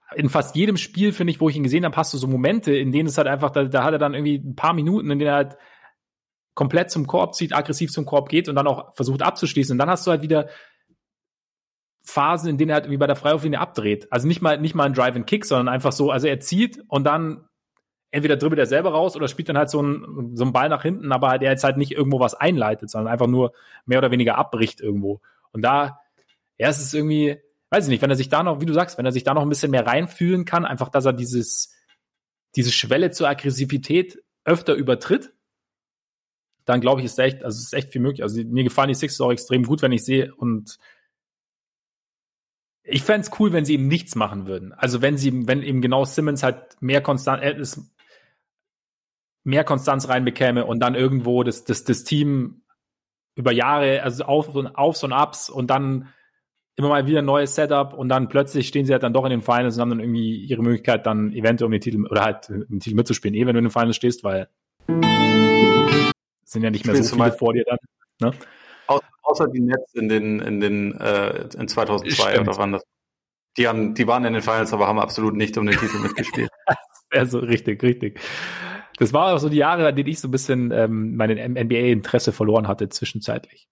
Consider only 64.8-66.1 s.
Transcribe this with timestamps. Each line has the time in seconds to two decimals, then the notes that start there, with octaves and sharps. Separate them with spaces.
64.89 E3
65.02 A2 A4
65.17 D4
65.32 A3
65.47 A2
65.62 G3
65.77 D3
65.88 E4
65.91 D3 G4